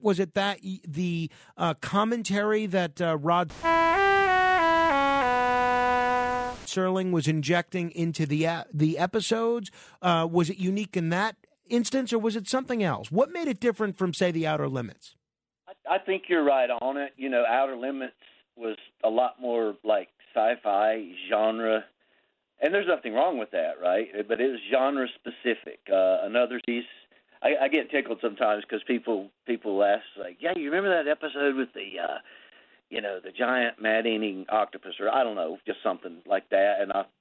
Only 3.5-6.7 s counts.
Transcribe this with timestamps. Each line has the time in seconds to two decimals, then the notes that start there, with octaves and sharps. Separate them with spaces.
3.64 E4
3.96 G4
4.27 F#4
4.59 E4
4.90 C#4
5.22 B3